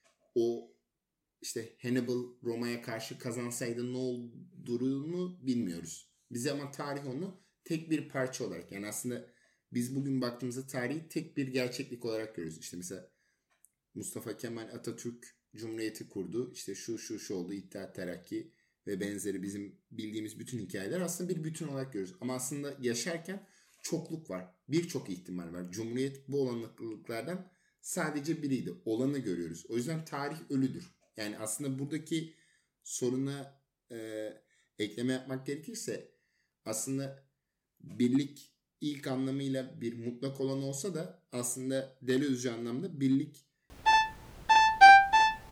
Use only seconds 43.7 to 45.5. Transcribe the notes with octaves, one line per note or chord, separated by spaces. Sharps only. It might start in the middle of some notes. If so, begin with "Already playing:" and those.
A5
A5
G5
A5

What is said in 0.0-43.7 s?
o işte Hannibal Roma'ya karşı kazansaydı ne olduğunu bilmiyoruz. Bize ama tarih onu tek bir parça olarak yani aslında biz bugün baktığımızda tarihi tek bir gerçeklik olarak görüyoruz. İşte mesela Mustafa Kemal Atatürk Cumhuriyeti kurdu. İşte şu şu şu oldu İttihat Terakki ve benzeri bizim bildiğimiz bütün hikayeler aslında bir bütün olarak görüyoruz. Ama aslında yaşarken çokluk var. Birçok ihtimal var. Cumhuriyet bu olanaklıklardan sadece biriydi. Olanı görüyoruz. O yüzden tarih ölüdür. Yani aslında buradaki soruna e, ekleme yapmak gerekirse aslında birlik ilk anlamıyla bir mutlak olan olsa da aslında Deleuze anlamda birlik